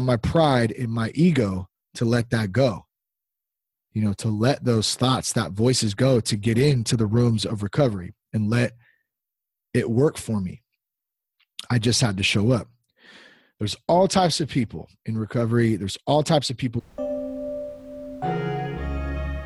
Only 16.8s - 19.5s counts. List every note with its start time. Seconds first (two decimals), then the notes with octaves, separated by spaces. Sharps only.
16.98 C4 D5
18.22 C#3 E3 F3 G#4 A#4 F#5
18.76 C#2 C#4 D#5